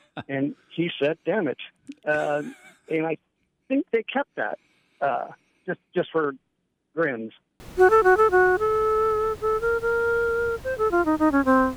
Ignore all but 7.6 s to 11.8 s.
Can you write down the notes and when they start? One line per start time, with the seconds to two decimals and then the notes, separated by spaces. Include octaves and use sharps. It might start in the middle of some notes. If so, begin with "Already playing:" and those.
7.78 F#4
7.90 A4
8.04 F#4
8.17 A4
8.31 F#4
8.59 A4
9.41 A4
9.61 A#4
9.81 A#4
10.64 C5
10.78 A4
10.91 F4
11.05 D#4
11.19 D#4
11.32 C#4
11.45 C4